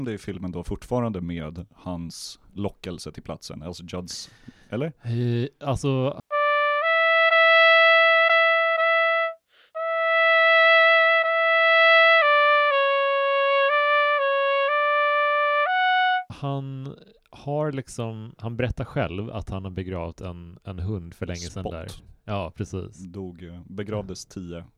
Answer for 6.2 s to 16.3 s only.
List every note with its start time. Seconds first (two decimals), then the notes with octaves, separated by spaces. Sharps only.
6.32 D5
6.82 E5
7.31 E5
8.29 E5
8.78 E5
9.76 E5
11.24 E5
12.22 D5
12.71 C#5
13.70 D5
14.19 C#5
14.68 D5
15.66 F#5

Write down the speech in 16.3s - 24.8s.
han har liksom, han berättar själv att han har begravt en, en hund för länge sedan Spot. där. Ja, precis. Dog, eh, begravdes 10